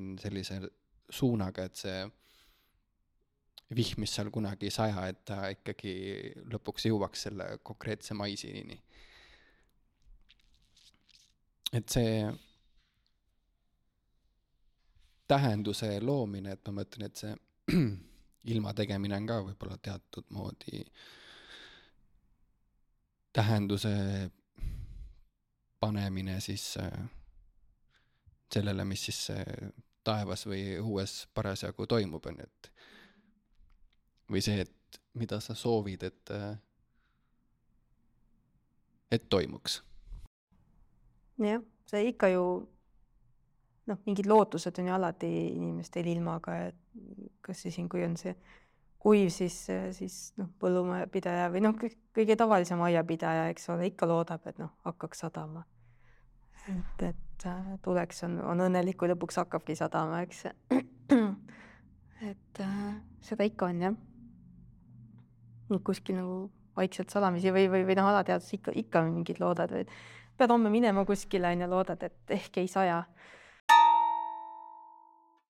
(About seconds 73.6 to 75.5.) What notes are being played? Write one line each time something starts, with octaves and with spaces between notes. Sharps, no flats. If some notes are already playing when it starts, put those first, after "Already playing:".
E4 A5 A#5 D#6